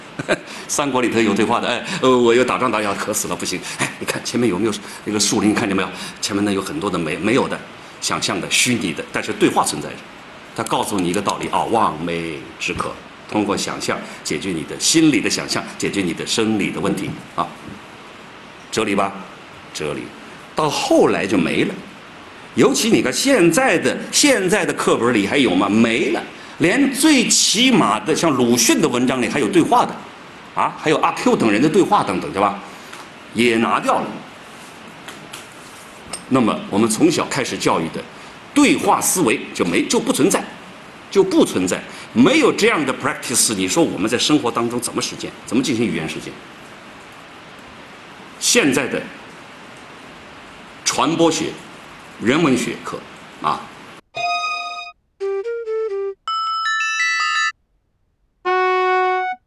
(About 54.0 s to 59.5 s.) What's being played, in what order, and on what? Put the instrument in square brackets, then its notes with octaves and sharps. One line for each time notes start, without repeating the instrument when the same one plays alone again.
[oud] F5 [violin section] D#6
[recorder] G4
A#4
A4
G4
[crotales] E6
E6
A6
E7
B6
D#6
A6
[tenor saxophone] F#4 [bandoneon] F#5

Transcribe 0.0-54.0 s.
三国里头有对话的，哎，呃，我又打仗打要渴死了，不行。哎，你看前面有没有那个树林？看见没有？前面呢有很多的梅，没有的，想象的、虚拟的，但是对话存在着。他告诉你一个道理啊，望梅止渴，通过想象解决你的心理的想象，解决你的生理的问题啊，哲理吧，哲理，到后来就没了。尤其你看现在的现在的课本里还有吗？没了，连最起码的像鲁迅的文章里还有对话的，啊，还有阿 Q 等人的对话等等，对吧？也拿掉了。那么我们从小开始教育的。对话思维就没就不存在，就不存在，没有这样的 practice。你说我们在生活当中怎么实践？怎么进行语言实践？现在的传播学、人文学课啊，